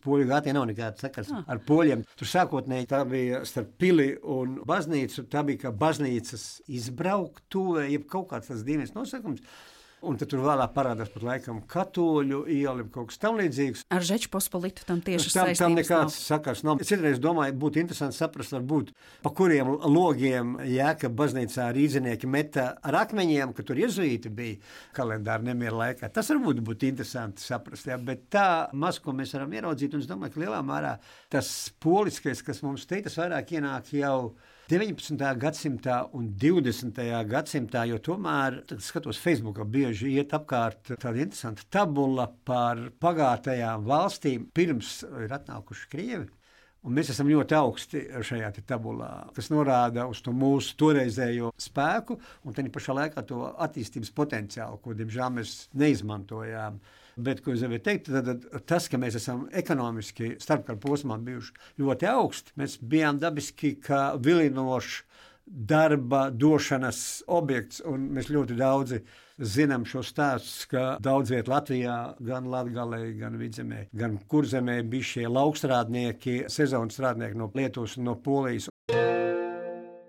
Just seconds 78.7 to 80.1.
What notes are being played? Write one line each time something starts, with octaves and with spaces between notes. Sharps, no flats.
F3 A#3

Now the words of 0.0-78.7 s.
Poļu gātī nav nekāda sakars ah. ar poļiem. Tur sākotnēji tā bija starp pili un baznīcu, tā bija kā baznīcas izbrauktuve, jeb kaut kāds tas dīvains nosaukums. comes. Un tad tur vēlāk parādās pat laikam katoļu iela, kaut kas tamlīdzīgs. Ar Žeču pospolitu tam tieši tam, tam nekāds nav. sakars nav. Es citreiz domāju, būtu interesanti saprast, varbūt, pa kuriem logiem Jēka baznīcā rīznieki meta ar akmeņiem, ka tur iezuīti bija kalendāra nemiera laikā. Tas varbūt būtu interesanti saprast, jā, bet tā maz, ko mēs varam ieraudzīt, un es domāju, ka lielā mērā tas poliskais, kas mums te tas vairāk ienāk jau 19. gadsimtā un 20. gadsimtā, jo tomēr, skatos Facebookā, bieži iet apkārt tāda interesanta tabula par pagātajām valstīm, pirms ir atnākuši Krievi. Un mēs esam ļoti augsti šajā tabulā, kas norāda uz to mūsu toreizējo spēku un tā pašā laikā to attīstības potenciālu, ko, diemžēl, mēs neizmantojām. Bet, ko es gribēju teikt, tad tas, ka mēs esam ekonomiski starpkara posmā bijuši ļoti augsti, mēs bijām dabiski vilinoši darba došanas objekts. Mēs ļoti daudzi zinām šo stāstu, ka daudz vietā Latvijā, gan Latvijā, gan Vidzemē, gan Kurzemē bija šie laukstrādnieki, sezonas strādnieki no Lietuvas un no Polijas.